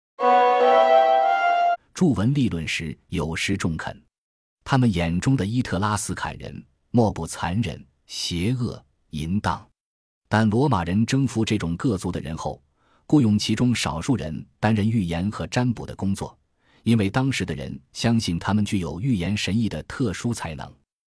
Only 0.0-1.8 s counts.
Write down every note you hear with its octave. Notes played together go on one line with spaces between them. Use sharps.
B3 C#5
E5 G5
F5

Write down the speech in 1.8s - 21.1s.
著文立论时有时中肯。他们眼中的伊特拉斯坎人莫不残忍、邪恶、淫荡。但罗马人征服这种各族的人后，雇佣其中少数人担任预言和占卜的工作，因为当时的人相信他们具有预言神异的特殊才能。